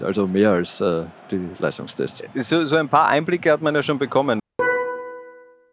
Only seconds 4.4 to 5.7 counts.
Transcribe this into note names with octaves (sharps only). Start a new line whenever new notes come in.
B4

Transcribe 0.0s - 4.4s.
Also mehr als äh, die Leistungstests. So, so, ein paar Einblicke hat man ja schon bekommen.